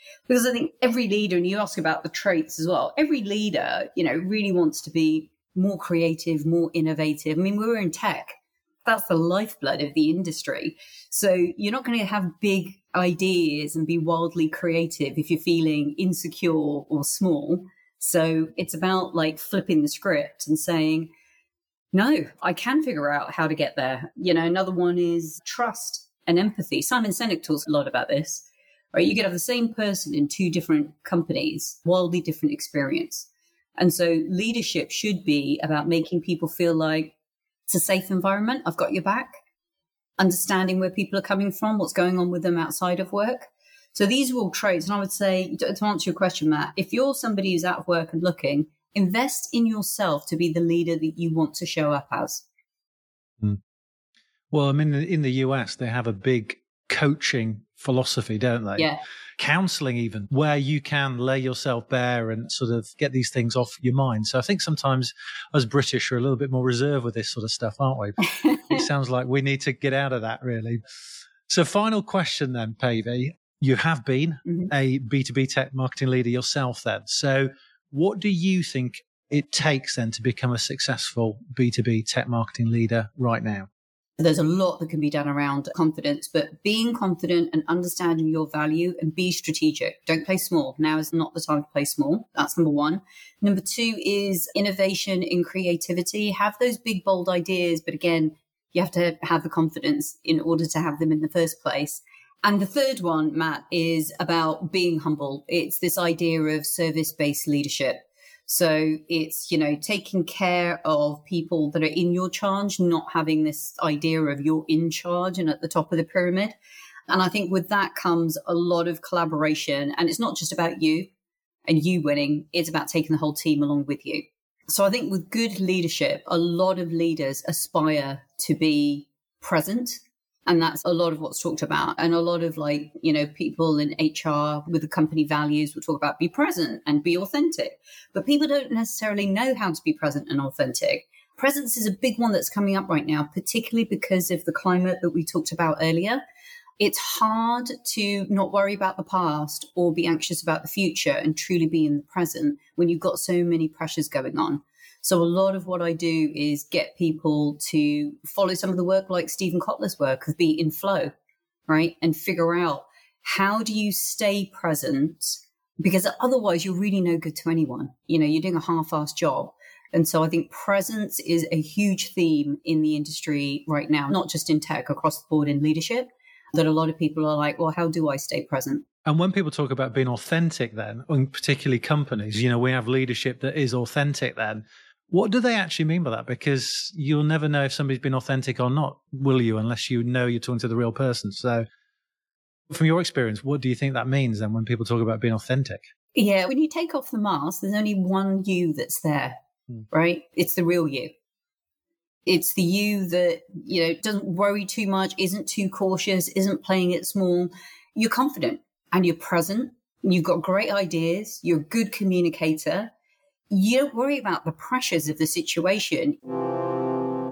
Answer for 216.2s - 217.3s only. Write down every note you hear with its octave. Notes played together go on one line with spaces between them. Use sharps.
C3 E3 F3 C4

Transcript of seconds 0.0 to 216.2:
Because I think every leader, and you ask about the traits as well, every leader, you know, really wants to be more creative, more innovative. I mean, we were in tech. That's the lifeblood of the industry. So you're not going to have big ideas and be wildly creative if you're feeling insecure or small. So it's about like flipping the script and saying, no, I can figure out how to get there. You know, another one is trust and empathy. Simon Sinek talks a lot about this, right? You could have the same person in two different companies, wildly different experience. And so leadership should be about making people feel like it's a safe environment. I've got your back understanding where people are coming from, what's going on with them outside of work. So these are all traits. And I would say, to answer your question, Matt, if you're somebody who's out of work and looking, invest in yourself to be the leader that you want to show up as. Mm. Well, I mean, in the US, they have a big coaching philosophy, don't they? Yeah. Counseling even where you can lay yourself bare and sort of get these things off your mind. So I think sometimes as British are a little bit more reserved with this sort of stuff, aren't we? it sounds like we need to get out of that really. So final question then, Pavey. You have been mm-hmm. a B2B tech marketing leader yourself then. So what do you think it takes then to become a successful B2B tech marketing leader right now? There's a lot that can be done around confidence, but being confident and understanding your value and be strategic. Don't play small. Now is not the time to play small. That's number one. Number two is innovation in creativity. Have those big, bold ideas, but again, you have to have the confidence in order to have them in the first place. And the third one, Matt, is about being humble. It's this idea of service based leadership. So it's, you know, taking care of people that are in your charge, not having this idea of you're in charge and at the top of the pyramid. And I think with that comes a lot of collaboration. And it's not just about you and you winning, it's about taking the whole team along with you. So I think with good leadership, a lot of leaders aspire to be present and that's a lot of what's talked about. And a lot of like, you know, people in HR with the company values will talk about be present and be authentic. But people don't necessarily know how to be present and authentic. Presence is a big one that's coming up right now, particularly because of the climate that we talked about earlier. It's hard to not worry about the past or be anxious about the future and truly be in the present when you've got so many pressures going on. So a lot of what I do is get people to follow some of the work like Steven Kotler's work of be in flow, right? And figure out how do you stay present? Because otherwise you're really no good to anyone. You know, you're doing a half-assed job. And so I think presence is a huge theme in the industry right now, not just in tech, across the board in leadership, that a lot of people are like, well, how do I stay present? And when people talk about being authentic, then, and particularly companies, you know, we have leadership that is authentic then. What do they actually mean by that? Because you'll never know if somebody's been authentic or not, will you, unless you know you're talking to the real person. So, from your experience, what do you think that means then when people talk about being authentic? Yeah, when you take off the mask, there's only one you that's there, hmm. right? It's the real you. It's the you that, you know, doesn't worry too much, isn't too cautious, isn't playing it small. You're confident and you're present. You've got great ideas. You're a good communicator you don't worry about the pressures of the situation.